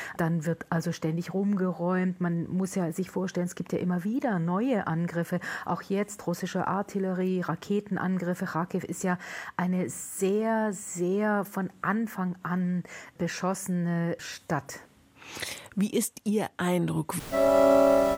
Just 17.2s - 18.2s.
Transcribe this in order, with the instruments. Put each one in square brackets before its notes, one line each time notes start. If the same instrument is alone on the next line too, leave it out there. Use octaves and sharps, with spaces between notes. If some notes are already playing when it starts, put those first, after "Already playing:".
[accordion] G3 E5 [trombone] C#4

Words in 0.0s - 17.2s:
Dann wird also ständig rumgeräumt. Man muss ja sich vorstellen, es gibt ja immer wieder neue Angriffe. Auch jetzt russische Artillerie, Raketenangriffe. Kharkiv ist ja eine sehr, sehr von Anfang an beschossene Stadt. Wie ist Ihr Eindruck?